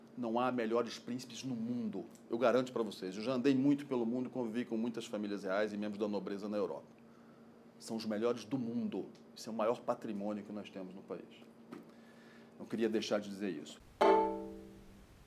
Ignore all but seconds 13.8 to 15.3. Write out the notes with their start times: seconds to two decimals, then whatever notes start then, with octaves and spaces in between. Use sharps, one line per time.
14.01 G3 E4 A4